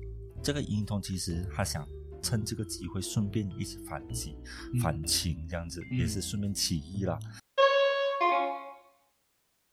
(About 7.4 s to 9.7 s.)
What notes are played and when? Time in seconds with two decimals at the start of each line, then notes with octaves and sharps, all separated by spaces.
7.58 C#5
8.20 F4
8.31 C#4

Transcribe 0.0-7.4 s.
这个尹通其实他想趁这个机会顺便一起反击、嗯反秦这样子，嗯也是顺便起义啦。